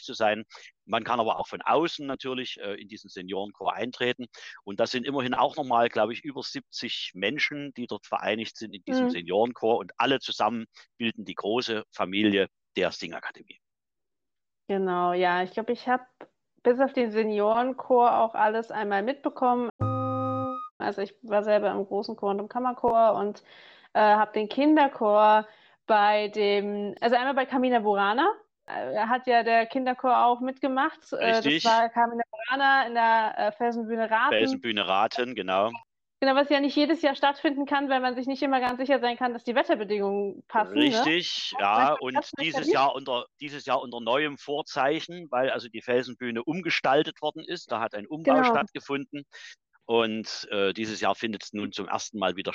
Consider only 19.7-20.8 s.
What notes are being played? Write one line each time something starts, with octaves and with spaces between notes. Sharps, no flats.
A2 C4 D#6